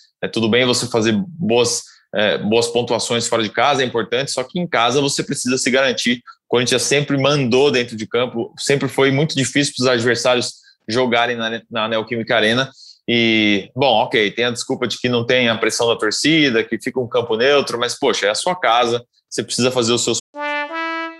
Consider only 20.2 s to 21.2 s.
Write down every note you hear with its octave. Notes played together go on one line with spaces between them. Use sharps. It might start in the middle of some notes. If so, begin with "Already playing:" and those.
D4
E4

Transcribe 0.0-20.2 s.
É tudo bem você fazer boas, é, boas pontuações fora de casa, é importante, só que em casa você precisa se garantir. O Corinthians sempre mandou dentro de campo, sempre foi muito difícil para os adversários jogarem na, na Neoquímica Arena. E, bom, ok, tem a desculpa de que não tem a pressão da torcida, que fica um campo neutro, mas, poxa, é a sua casa, você precisa fazer os seus